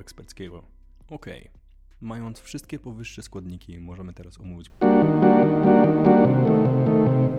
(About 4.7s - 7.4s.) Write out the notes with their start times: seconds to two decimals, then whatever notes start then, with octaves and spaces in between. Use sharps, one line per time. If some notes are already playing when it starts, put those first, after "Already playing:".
4.81 G3 A#3 D4 F#4
5.02 D#3
5.22 G3 A#3 D4 F#4
5.43 D#3
5.63 G3 A#3 D4 F#4
5.84 D#3
6.05 G3 A#3 D4 F#4
6.25 C3
6.45 D#3 A3
6.65 C3
6.86 D#3 A3
7.07 C3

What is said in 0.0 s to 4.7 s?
eksperckiego. Ok, mając wszystkie powyższe składniki, możemy teraz omówić